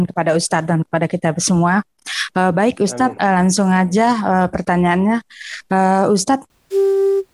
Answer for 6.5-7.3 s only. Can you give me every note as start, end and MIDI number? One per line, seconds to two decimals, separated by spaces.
6.72 7.19 67